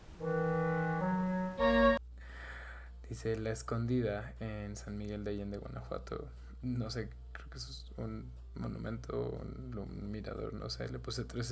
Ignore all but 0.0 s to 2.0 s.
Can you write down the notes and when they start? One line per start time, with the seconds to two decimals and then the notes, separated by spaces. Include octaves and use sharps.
0.19 D#3 E3
1.00 F#3
1.59 G#1 A#3 C#5 A#5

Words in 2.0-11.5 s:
Dice La Escondida en San Miguel de Allende, Guanajuato. no sé, creo que eso es un monumento, un, mirador, no sé, le puse tres